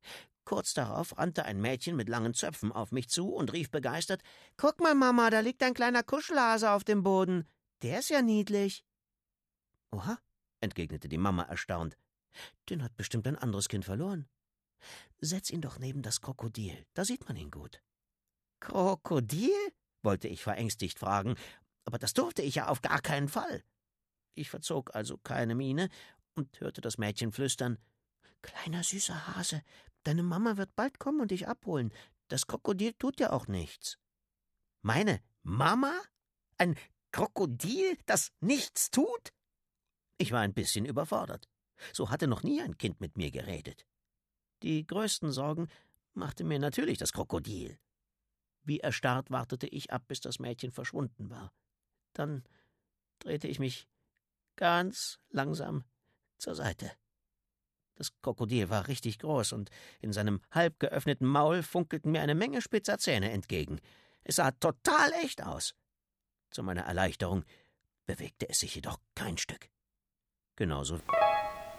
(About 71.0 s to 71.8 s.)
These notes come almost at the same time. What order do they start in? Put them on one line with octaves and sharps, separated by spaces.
C#6 E5 D#5 G#5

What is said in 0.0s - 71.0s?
Kurz darauf rannte ein Mädchen mit langen Zöpfen auf mich zu und rief begeistert Guck mal, Mama, da liegt ein kleiner Kuschelhase auf dem Boden. Der ist ja niedlich. Oha, entgegnete die Mama erstaunt. Den hat bestimmt ein anderes Kind verloren. Setz ihn doch neben das Krokodil, da sieht man ihn gut. Krokodil? wollte ich verängstigt fragen, aber das durfte ich ja auf gar keinen Fall. Ich verzog also keine Miene und hörte das Mädchen flüstern Kleiner süßer Hase, deine Mama wird bald kommen und dich abholen. Das Krokodil tut dir auch nichts. Meine Mama? Ein Krokodil, das nichts tut? Ich war ein bisschen überfordert. So hatte noch nie ein Kind mit mir geredet. Die größten Sorgen machte mir natürlich das Krokodil. Wie erstarrt wartete ich ab, bis das Mädchen verschwunden war. Dann drehte ich mich ganz langsam zur Seite. Das Krokodil war richtig groß, und in seinem halb geöffneten Maul funkelten mir eine Menge spitzer Zähne entgegen. Es sah total echt aus. Zu meiner Erleichterung bewegte es sich jedoch kein Stück. Genauso